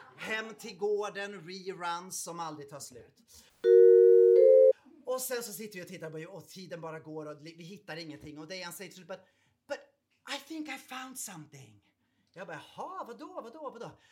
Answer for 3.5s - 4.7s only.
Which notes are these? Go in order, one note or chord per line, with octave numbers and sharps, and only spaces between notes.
F#4 A#4
A4 C5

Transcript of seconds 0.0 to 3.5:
Hem till gården, reruns som aldrig tar slut.